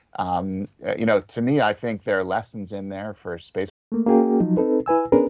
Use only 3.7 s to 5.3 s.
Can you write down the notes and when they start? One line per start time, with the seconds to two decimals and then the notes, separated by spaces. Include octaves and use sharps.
3.92 A3 A#3
4.06 A#3 C#4 F#4 G#4 G5
4.40 F3 F#3 D#4
4.57 C4 D#4 A4 B4
4.86 E4 B4 G#5 E6
5.12 B3 C#4 D4 G#4 A#4 B4